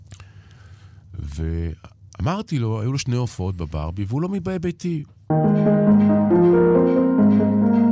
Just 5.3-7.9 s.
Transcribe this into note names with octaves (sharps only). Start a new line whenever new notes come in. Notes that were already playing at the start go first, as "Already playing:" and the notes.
Already playing: D#3
G#3
G#3
G#2
D#4
F3
A#4
C4
C4
G#2
G#2
A#3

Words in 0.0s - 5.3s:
ואמרתי לו, היו לו שני הופעות בברבי, והוא לא מבאי ביתי.